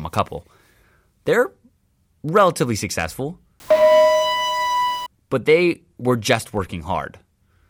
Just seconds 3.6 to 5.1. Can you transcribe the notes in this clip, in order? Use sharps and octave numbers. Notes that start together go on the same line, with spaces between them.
D#5 B5